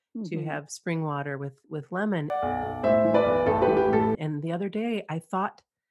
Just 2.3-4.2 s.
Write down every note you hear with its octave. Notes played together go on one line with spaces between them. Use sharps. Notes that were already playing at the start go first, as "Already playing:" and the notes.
Already playing: D5 F#5
B1
B1
A2 C5 E5
E3
B4 D5
B1
A1 A4
G4 B4
E3
G4
A2 A4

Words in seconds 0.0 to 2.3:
to hmm have spring water with with lemon.